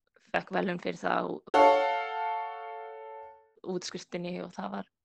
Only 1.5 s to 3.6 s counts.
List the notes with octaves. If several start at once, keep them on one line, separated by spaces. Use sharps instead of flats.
A4 C#5 F5 F#5